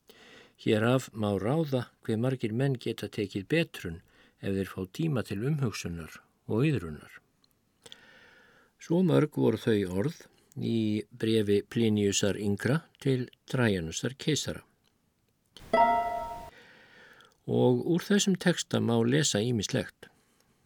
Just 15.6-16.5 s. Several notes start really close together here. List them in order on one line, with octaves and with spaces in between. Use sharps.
E5 A#5 F5